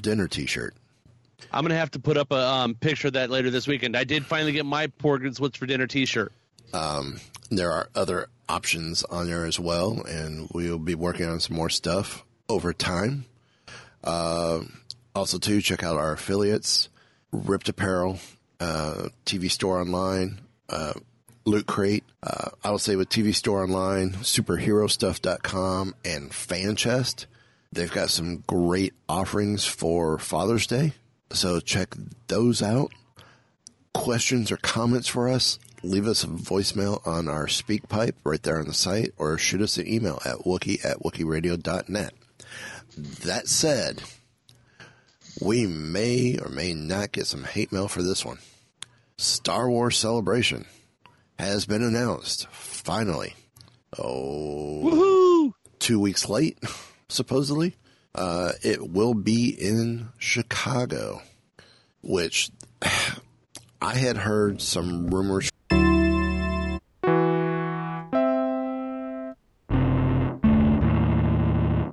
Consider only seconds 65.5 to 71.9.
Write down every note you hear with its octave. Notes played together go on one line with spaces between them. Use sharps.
D2 F#3 E4 C6 A6 E7
E3 F#4
C4 E5
F#1 C3
F1 D2 A3
D#2 A2